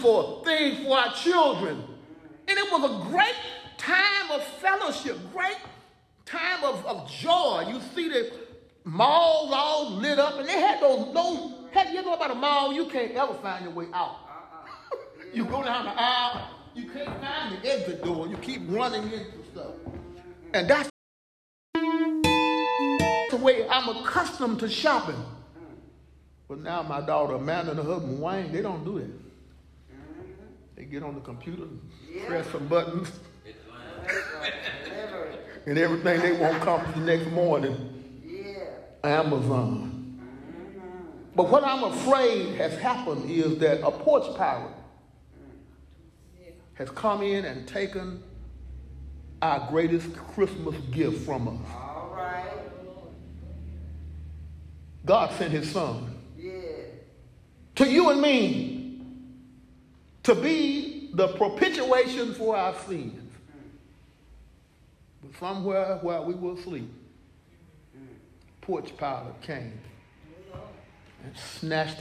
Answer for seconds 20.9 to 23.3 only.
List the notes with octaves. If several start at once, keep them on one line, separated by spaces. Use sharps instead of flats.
D#4 E4
B4 A5
C#4
A#4 E5